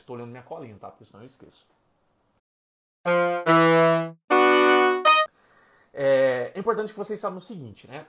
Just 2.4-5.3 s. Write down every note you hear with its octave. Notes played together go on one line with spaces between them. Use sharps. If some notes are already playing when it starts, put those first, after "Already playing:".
F3
E3
B3 D4 F#4
D#5